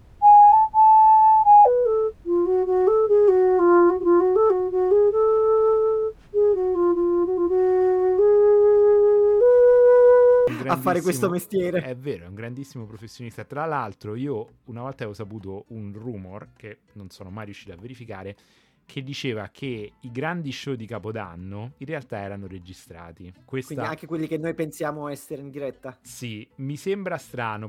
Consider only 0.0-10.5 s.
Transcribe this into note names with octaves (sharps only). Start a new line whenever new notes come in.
G#5
A5
A5
G#5
B4
A4
F4
F#4
F#4
A4
G#4
F#4
F4
F#4
F#4
F4
F#4
A4
F#4
F#4
G#4
A4
G#4
F#4
F4
F4
F#4
F4
F#4
G#4
B4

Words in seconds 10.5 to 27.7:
a fare questo mestiere. È vero, è un grandissimo professionista. Tra l'altro, io una volta avevo saputo un rumor che non sono mai riuscito a verificare che diceva che i grandi show di Capodanno in realtà erano registrati. Questa... Quindi anche quelli che noi pensiamo essere in diretta? Sì, mi sembra strano.